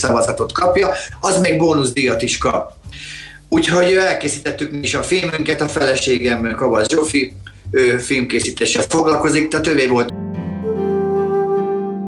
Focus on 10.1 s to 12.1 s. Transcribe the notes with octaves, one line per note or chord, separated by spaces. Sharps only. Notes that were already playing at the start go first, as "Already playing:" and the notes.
Already playing: G2 F3 A3 C4
F2 E3 G3 C4
A4
A3 D4 F4 G4 C5
A3 E4 A4
G3 D4 F4